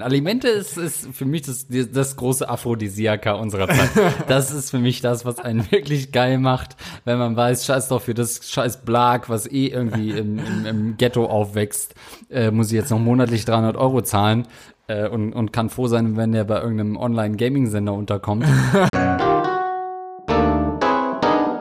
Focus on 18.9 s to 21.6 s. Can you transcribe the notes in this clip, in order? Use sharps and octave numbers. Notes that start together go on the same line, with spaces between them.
F#2 B2 C#5 F#5
D#3 F4 G4
F#4
D#2 A3 A#3 D4 A4
C4 E4 G#4 B4 C#5
B3 D4 D#4 G#4 A#4